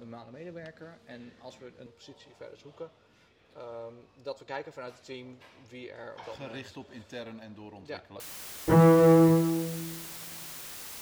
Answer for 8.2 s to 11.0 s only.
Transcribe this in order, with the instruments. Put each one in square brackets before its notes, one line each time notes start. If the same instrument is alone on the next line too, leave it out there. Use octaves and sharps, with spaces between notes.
[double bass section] E3